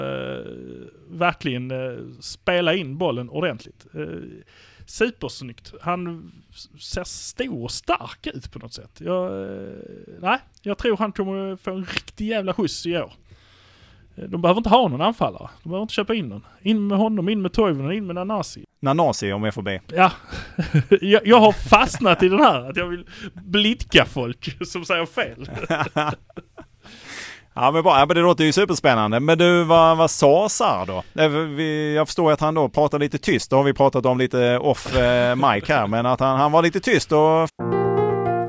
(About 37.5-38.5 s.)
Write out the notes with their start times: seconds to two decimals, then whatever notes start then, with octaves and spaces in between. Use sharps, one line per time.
37.59 A#2 F3
37.72 G4
37.84 G4
37.97 G#4
38.09 G4
38.26 F4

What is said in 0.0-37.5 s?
eh, verkligen eh, spela in bollen ordentligt. Eh, supersnyggt. Han ser stor och stark ut på något sätt. Jag, eh, nej, jag tror han kommer få en riktig jävla skjuts i år. De behöver inte ha någon anfallare. De behöver inte köpa in någon. In med honom, in med Toivonen, in med Nanasi. Nanasi om jag får be. Ja, jag, jag har fastnat i den här att jag vill blidka folk som säger fel. Ja men bra, ja, men det låter ju superspännande. Men du, vad, vad sa Sar då? Jag förstår att han då pratar lite tyst. Det har vi pratat om lite off eh, mic här. Men att han, han var lite tyst och